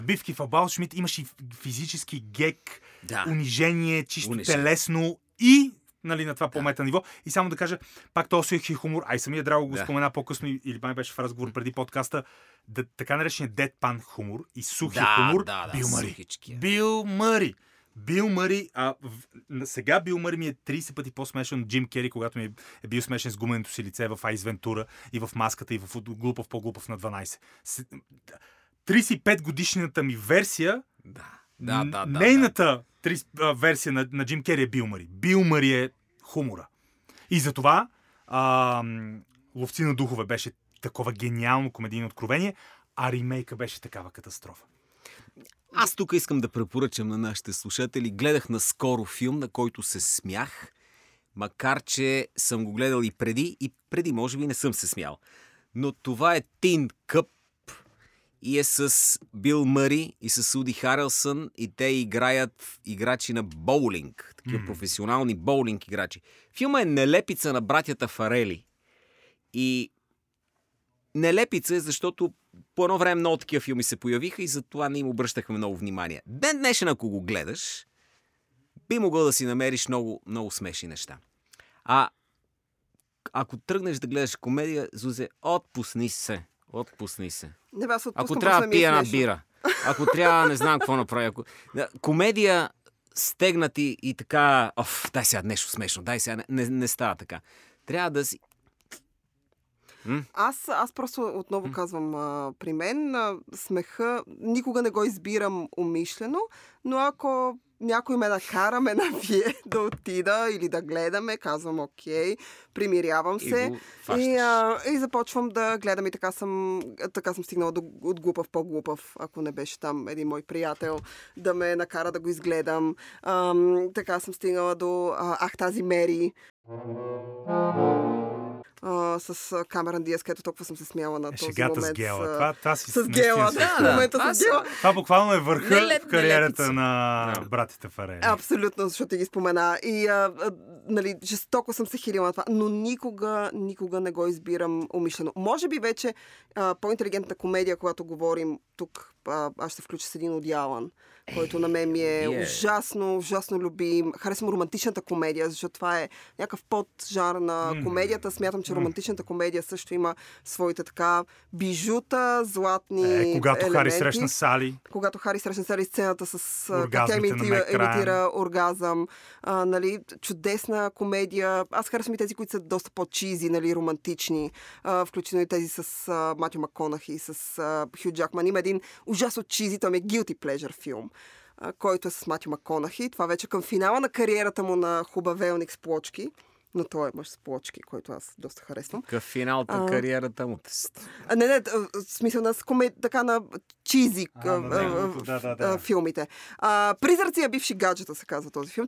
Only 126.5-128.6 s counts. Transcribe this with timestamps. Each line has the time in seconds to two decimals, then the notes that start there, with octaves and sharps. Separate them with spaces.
126.67 A#2
126.74 B2
126.83 A#2
126.92 B2
127.46 F3 G#3
127.73 A#2 D3
127.99 A#2
128.26 B2